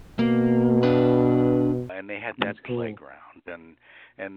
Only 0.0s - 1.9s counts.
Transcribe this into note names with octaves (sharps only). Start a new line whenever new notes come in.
B2 A#3
D4 B4